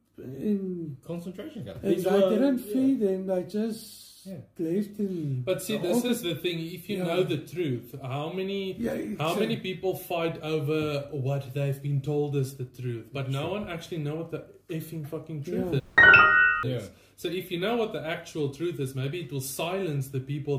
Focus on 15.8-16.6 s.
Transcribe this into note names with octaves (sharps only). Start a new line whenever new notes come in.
A#6
F#6
F6
E7
D#6